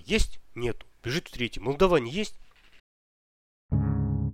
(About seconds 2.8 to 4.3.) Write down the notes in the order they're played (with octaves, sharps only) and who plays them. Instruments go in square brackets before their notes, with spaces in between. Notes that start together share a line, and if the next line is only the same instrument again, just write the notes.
[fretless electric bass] D2 G#2 C#3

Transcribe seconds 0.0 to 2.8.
Есть? Нету. Бежит в третий. Молдаване есть?